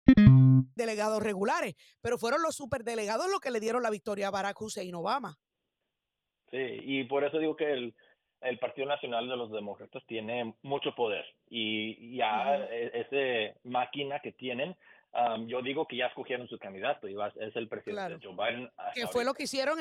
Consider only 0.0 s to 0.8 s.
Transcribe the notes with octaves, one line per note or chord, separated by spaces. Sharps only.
C4
G#3
C3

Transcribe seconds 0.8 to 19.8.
delegados regulares, pero fueron los superdelegados los que le dieron la victoria a Barack Hussein Obama. Sí, y por eso digo que el, el Partido Nacional de los Demócratas tiene mucho poder y ya e, esa máquina que tienen, um, yo digo que ya escogieron su candidato y es el presidente Joe Biden. Que fue lo que hicieron